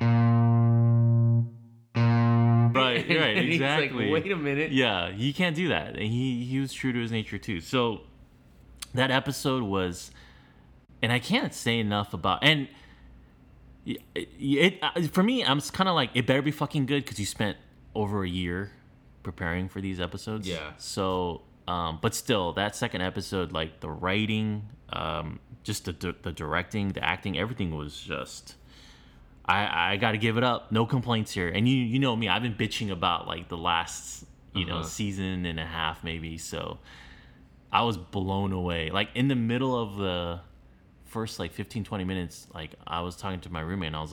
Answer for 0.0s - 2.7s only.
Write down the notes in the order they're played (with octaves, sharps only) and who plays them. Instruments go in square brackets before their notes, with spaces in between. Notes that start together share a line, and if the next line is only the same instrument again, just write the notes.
[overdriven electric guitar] A#2
A#2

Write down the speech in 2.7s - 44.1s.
Right, and, right, and exactly. like, Wait a minute. Yeah, he can't do that. And he he was true to his nature too. So that episode was, and I can't say enough about and. It, it uh, for me, I'm kind of like it better be fucking good because you spent over a year preparing for these episodes. Yeah. So, um, but still, that second episode, like the writing, um, just the the directing, the acting, everything was just. I, I got to give it up. No complaints here. And you you know me, I've been bitching about like the last you know Uh-huh. season and a half maybe. So I was blown away. Like in the middle of the first like 15 20 minutes, like I was talking to my roommate and I was